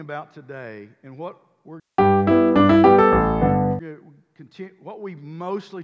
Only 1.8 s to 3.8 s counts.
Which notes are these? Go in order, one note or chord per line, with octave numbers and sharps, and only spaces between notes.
G2 G4
G3 B3 E4
G2 D4
E4
G3 B3 G4
A4
A1
G2 D3 B3